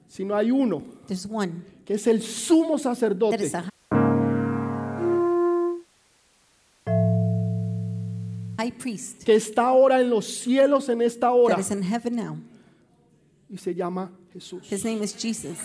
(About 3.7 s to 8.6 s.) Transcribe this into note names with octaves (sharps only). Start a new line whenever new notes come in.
G#2 C#3 A#3
F4
A2 F3 E5